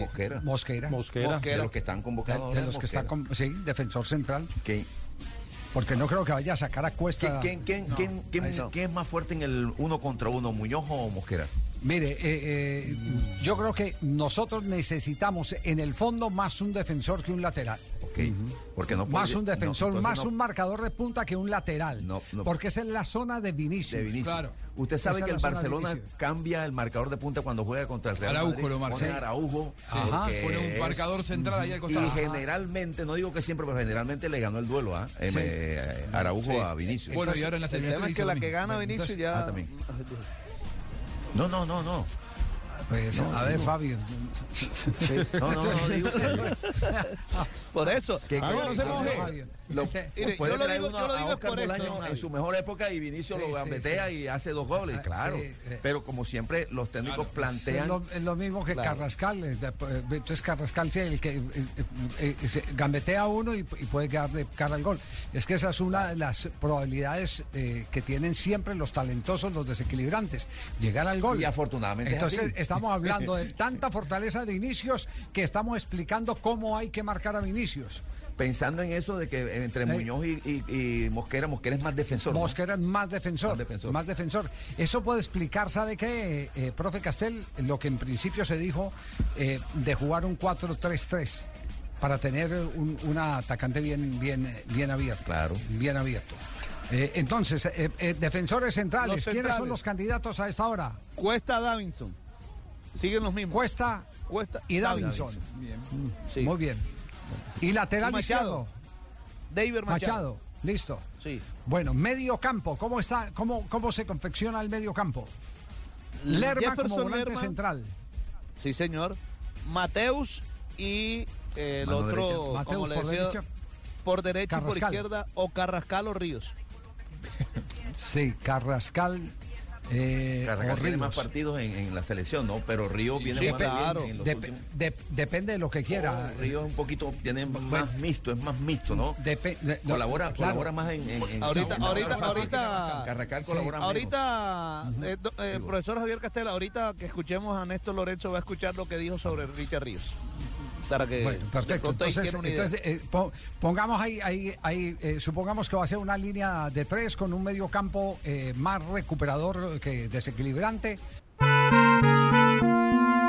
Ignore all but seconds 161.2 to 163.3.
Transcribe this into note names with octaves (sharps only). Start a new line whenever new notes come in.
C#3 A4 B4
A#3 A#4 C5
C#3 G#4 A#4
A#3 A4 B4
A#3 F4
B3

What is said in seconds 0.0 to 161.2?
Mosquera. Mosquera. Mosquera. De los que están convocados. de los que están, con- sí, defensor central. ¿Quién, Porque no creo que vaya a sacar a Cuesta. quién, quién, No, quién, quién- no. quién es más fuerte en el uno contra uno, Muñoz o Mosquera? Mire, eh, eh, yo creo que nosotros necesitamos en el fondo más un defensor que un lateral. Ok. Porque no Más puede- un defensor, no, más no- un marcador de punta que un lateral. No, no. Porque esa es la zona de Vinicius. de Vinicius. Claro. Usted sabe Esa que el Barcelona cambia el marcador de punta cuando juega contra el Real Araujo Madrid. lo. Pone Sí. a Araujo. Ajá. porque Pone un es- marcador central ahí al Y costado. generalmente, no digo que siempre, pero generalmente le ganó el duelo a Sí. Araujo a Vinicius. Bueno, y ahora en la El tema es que la que gana Vinicius ya... ah, también. No, no, no, no. Pues, a ver, Fabio. No, no, no, digo que- Por eso. que- no se moje. Fabio. Lo- Mire, puede yo lo digo- uno yo lo digo es Oscar por eso, Bolaño don en su mejor época y Vinicio Sí, lo gambetea sí. y hace dos goles, Ah, claro. sí, eh. Pero como siempre, los técnicos Es plantean. lo, es lo mismo que Claro. Carrascal. eh, eh, Entonces Carrascal sí, el que eh, gambetea a uno y, y puede darle cara al gol. Es que esa es una de las probabilidades eh, que tienen siempre los talentosos, los desequilibrantes. Llegar al gol. Y afortunadamente es así. Estamos hablando de tanta fortaleza de Vinicius que estamos explicando cómo hay que marcar a Vinicius. Pensando en eso de que entre Muñoz y, y- y Mosquera, Mosquera es más defensor. ¿no? Mosquera es más defensor, Más defensor. más defensor. Eso puede explicar, ¿sabe qué, eh, profe Castel? Lo que en principio se dijo eh, de jugar un 4-3-3 para tener un, un atacante bien, bien, bien abierto. Claro. Bien abierto. Eh, entonces, eh, eh, defensores centrales, Los ¿quiénes son centrales. los candidatos a esta hora? Cuesta Davinson. Siguen los mismos. Cuesta Cuesta y Davinson. Sí. Muy bien. Y lateral Y Machado. izquierdo, David Machado. Machado. Listo. Sí. Bueno, medio campo, ¿cómo está? ¿Cómo, cómo se confecciona el medio campo? Lerma como Jefferson volante Lerma. central. Sí, señor. Mateus y eh, el Mano otro, derecha. como Mateus le por decía, derecha. por derecha y por Carrascal. izquierda, o Carrascal o Ríos. Sí, Carrascal. Eh, Carrascal tiene más partidos en, en la selección, ¿no? Pero Río viene sí, más bien claro. en los Dep- últimos. de- depende de lo que quiera. Oh, Río es un poquito, tiene más mixto, es más mixto, ¿no? Colabora, claro. colabora más en, en- en- Ahorita, en- ahorita, ahorita, Carrascal Sí. colabora menos. ahorita, eh, eh, profesor Javier Castel, ahorita que escuchemos a Néstor Lorenzo va a escuchar lo que dijo sobre Richard Ríos. Para que Bueno, perfecto. Entonces, eh, po- pongamos ahí, ahí, ahí eh, supongamos que va a ser una línea de tres con un medio campo eh, más recuperador que desequilibrante,